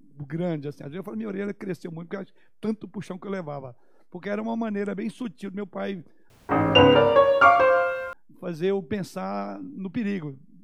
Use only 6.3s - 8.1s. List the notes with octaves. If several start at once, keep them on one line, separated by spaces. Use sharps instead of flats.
A1 G#2
C#2 G#2 B3 B4 F7
A#4 D5
C#5
F5 C#6 D6 F6
C5